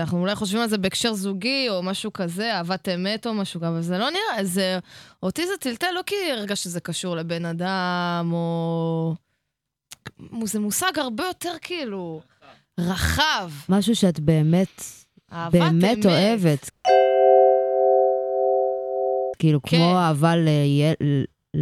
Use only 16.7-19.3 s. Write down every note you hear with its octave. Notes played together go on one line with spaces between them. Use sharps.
G4 C5 E5 F#5